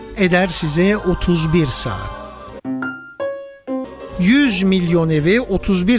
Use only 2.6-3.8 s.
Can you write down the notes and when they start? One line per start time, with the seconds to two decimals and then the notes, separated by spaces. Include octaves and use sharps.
2.65 C3
2.82 F6
3.20 C#5
3.67 C4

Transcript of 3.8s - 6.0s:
100 milyon evi 31